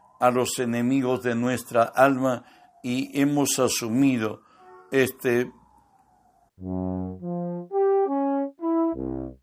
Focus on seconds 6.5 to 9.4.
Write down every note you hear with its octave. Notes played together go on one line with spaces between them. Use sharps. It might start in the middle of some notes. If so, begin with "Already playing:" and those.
F#2
F3
G4
C#4
E4
C2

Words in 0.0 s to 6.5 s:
a los enemigos de nuestra alma y hemos asumido este